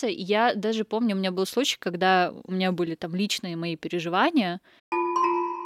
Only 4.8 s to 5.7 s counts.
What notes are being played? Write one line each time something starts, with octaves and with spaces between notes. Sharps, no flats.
F4 A5
C6
F4 A#5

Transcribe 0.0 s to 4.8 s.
Я даже помню, у меня был случай, когда у меня были там личные мои переживания